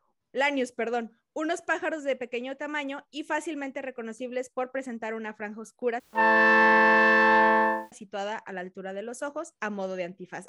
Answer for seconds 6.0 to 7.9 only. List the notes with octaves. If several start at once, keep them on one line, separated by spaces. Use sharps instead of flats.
A3 E4 C5 A5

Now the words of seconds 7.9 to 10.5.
situada a la altura de los ojos a modo de antifaz.